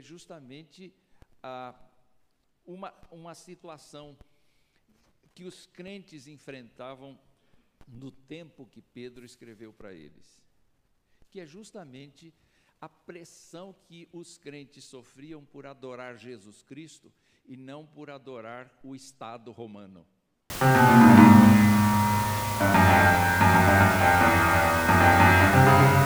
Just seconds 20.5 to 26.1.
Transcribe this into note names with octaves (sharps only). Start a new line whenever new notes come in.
C3
B2
A#2
G#2
G2
G#2
G2
F#2
F2
F2
F#2
F#2
G2
F#2
F2
E2
F#2
F2
F#2
G2
C3
C#3
C#3